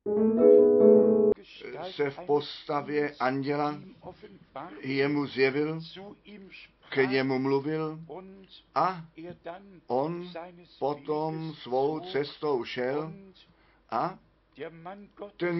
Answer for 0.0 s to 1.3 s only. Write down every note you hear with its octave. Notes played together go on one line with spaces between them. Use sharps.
G#3
A3
A#3
B3 D#4 G#4 B4 E5
B3
A3 D#4 G#4 B4 E5
G#3
A3